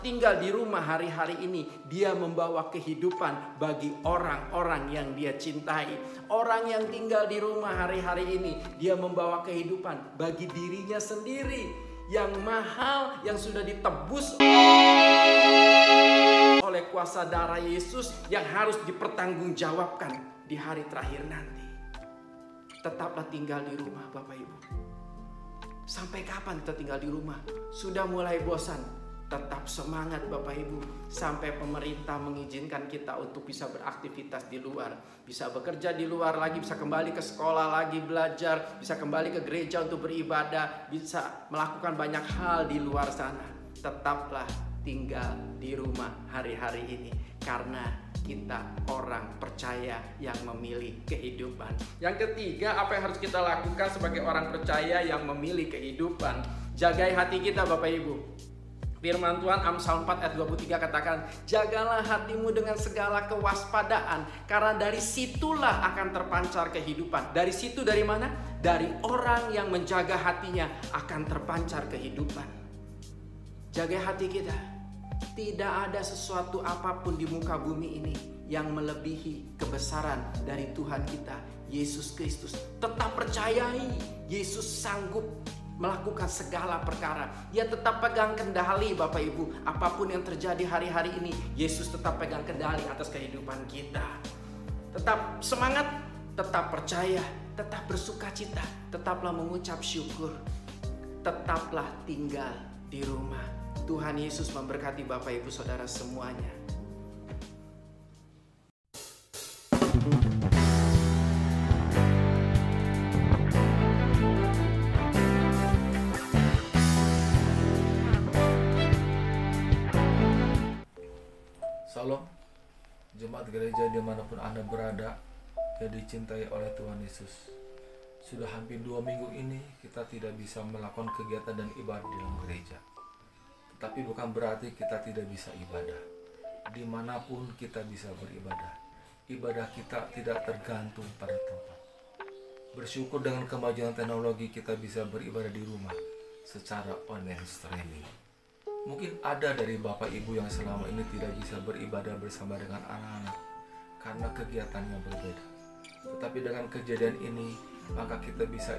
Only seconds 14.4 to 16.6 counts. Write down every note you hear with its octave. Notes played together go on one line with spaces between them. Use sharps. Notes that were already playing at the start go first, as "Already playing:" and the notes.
Already playing: C#4 E4 G#4
F#5 B5
E5 G#5
C#4 G#4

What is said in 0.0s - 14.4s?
tinggal di rumah hari-hari ini, dia membawa kehidupan bagi orang-orang yang dia cintai. Orang yang tinggal di rumah hari-hari ini, dia membawa kehidupan bagi dirinya sendiri yang mahal yang sudah ditebus